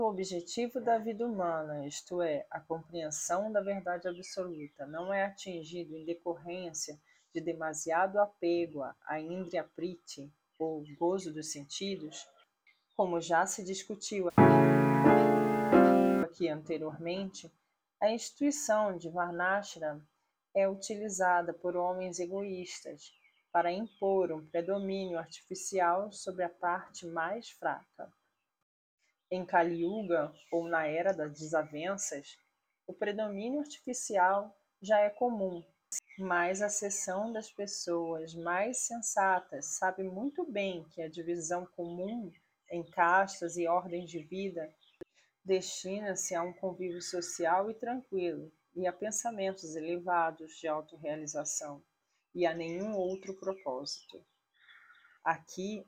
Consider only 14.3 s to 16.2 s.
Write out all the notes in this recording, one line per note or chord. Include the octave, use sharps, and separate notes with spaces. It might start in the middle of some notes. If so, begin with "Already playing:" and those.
C#3 E3 A3 C#4 F#4
A3 D4 F4 G#4
G3 C4 F4